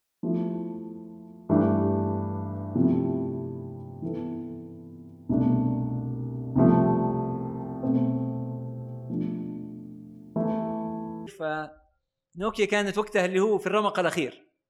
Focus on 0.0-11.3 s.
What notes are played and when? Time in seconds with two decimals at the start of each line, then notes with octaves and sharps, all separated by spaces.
0.23 F3 A3 E4
1.49 G2 E3 A3 D4 G4
2.75 C3 F3 A3 E4
4.02 E3 B3 E4 A4
5.29 C2 B2 A3 D4
6.56 C2 C3 F3 A3
7.83 B2 A3 C4
9.10 F3 A3 D4
10.36 E3 A3 E4